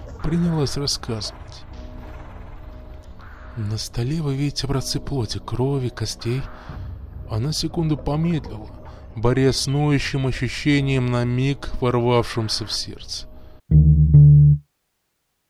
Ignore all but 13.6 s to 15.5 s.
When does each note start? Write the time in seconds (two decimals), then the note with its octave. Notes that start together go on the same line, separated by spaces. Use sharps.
13.71 D2 D#3
14.14 D3